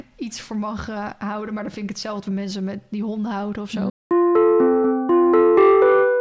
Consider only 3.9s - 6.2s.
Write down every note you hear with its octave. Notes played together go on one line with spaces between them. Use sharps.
F4
A4
C4
C4
F4
A4
G4
B4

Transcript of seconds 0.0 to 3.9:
iets voor mag uh, houden. Maar dan vind ik hetzelfde mensen met die honden houden of zo.